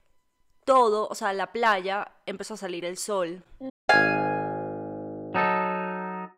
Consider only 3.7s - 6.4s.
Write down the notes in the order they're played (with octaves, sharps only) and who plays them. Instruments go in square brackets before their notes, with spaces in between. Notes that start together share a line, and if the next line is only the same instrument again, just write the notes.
[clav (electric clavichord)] G#1 F5 [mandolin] G#5
[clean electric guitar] F#3 D#4 A4